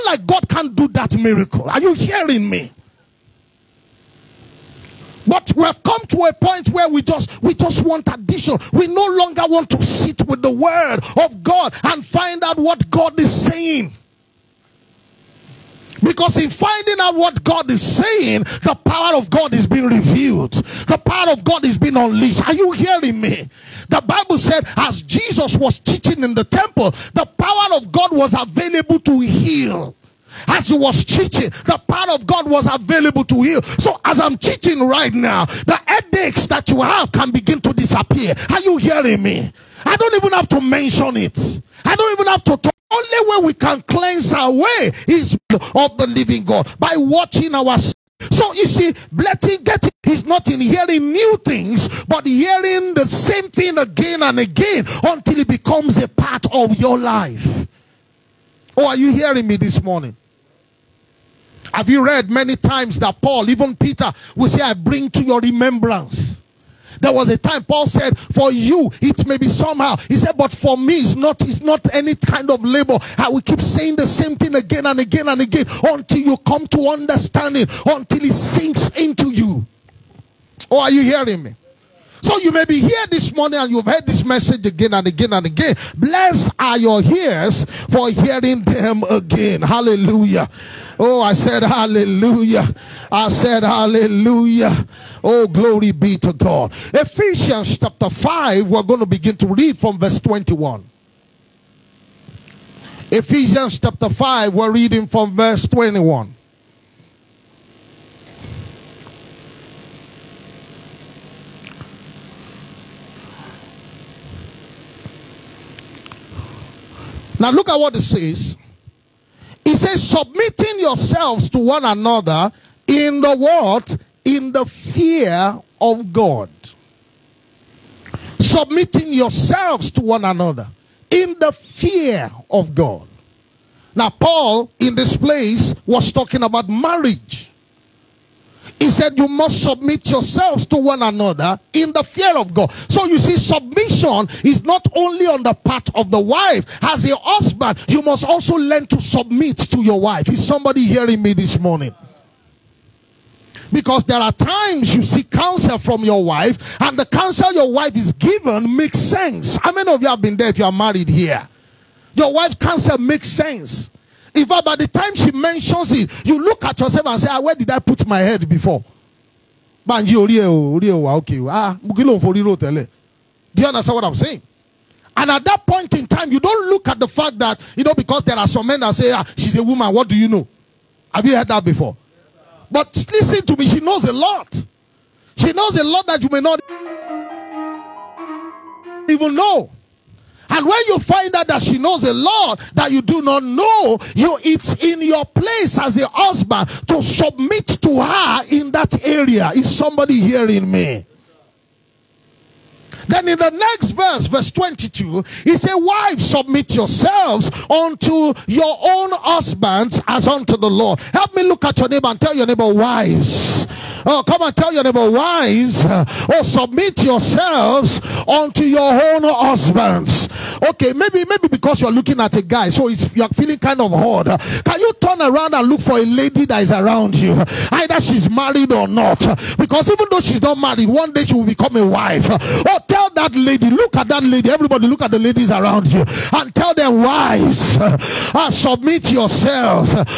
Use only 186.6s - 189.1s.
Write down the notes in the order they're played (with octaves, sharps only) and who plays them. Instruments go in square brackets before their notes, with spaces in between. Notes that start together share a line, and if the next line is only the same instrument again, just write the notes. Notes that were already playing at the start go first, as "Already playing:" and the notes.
Already playing: [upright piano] C#5
[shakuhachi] F4
[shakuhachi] E4 [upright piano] D#5
[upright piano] F5
[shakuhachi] D#4 [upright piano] E5
[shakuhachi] E4 [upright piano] G5
[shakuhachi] D#4 [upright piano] G#5
[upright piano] A#5
B5
[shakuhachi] E4 [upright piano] C#6
[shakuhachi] D#4
[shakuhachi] E4 [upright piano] C#6
[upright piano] C6
B5
[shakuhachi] F4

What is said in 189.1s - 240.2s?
even know. And when you find out that she knows a lot that you do not know, you it's in your place as a husband to submit to her in that area. Is somebody hearing me? Then in the next verse, verse 22, he said, Wives, submit yourselves unto your own husbands as unto the Lord. Help me look at your neighbor and tell your neighbor, Wives, Oh, come and tell your neighbor, wives, oh, submit yourselves unto your own husbands. Okay, maybe, maybe because you're looking at a guy, so you're feeling kind of hard. Can you turn around and look for a lady that is around you? Either she's married or not. Because even though she's not married, one day she will become a wife. Oh, tell that lady, look at that lady. Everybody look at the ladies around you and tell them, wives, uh, submit yourselves